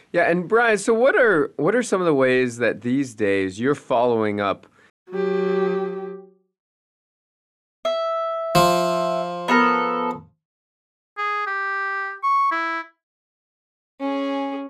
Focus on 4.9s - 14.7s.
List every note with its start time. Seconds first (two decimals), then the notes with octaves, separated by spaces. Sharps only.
5.10 F#3 G4
7.85 E5
8.55 F3
9.48 B3 A4 A#4
11.18 G#4
11.47 G4
12.23 C#6
12.51 E4
14.00 C#4 G#4